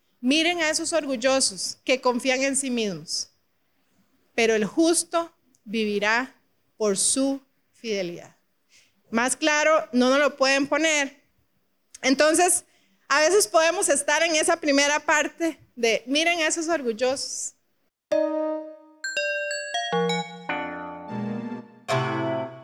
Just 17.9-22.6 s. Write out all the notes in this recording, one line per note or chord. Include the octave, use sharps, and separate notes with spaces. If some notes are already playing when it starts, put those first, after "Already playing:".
D#4 D5 D#5
G6
D5
G#6
F5
F3
G#5
F2 D4 F#5
B2 G#3 A#3 A5
A2 C3 E4 F#4